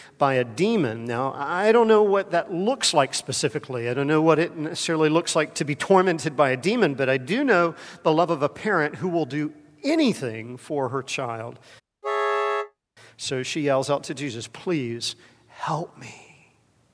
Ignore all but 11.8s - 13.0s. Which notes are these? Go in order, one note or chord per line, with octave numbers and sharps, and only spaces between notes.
G#4 C#5 E5 A5